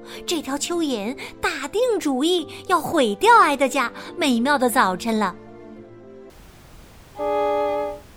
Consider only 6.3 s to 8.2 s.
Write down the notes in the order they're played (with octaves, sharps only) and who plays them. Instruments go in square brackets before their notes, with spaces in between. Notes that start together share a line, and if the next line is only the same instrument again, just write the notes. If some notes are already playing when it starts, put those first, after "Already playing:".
[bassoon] D4 [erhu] G#4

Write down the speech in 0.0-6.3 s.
这条蚯蚓打定主意要毁掉埃德加美妙的早晨了。